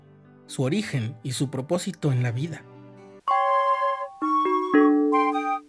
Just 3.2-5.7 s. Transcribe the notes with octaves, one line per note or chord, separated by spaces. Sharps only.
C#5 G5 C6 C#6
D#4 C#6
F#4
D4 A4
G5 C6
G5 D#6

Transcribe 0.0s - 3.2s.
su origen y su propósito en la vida.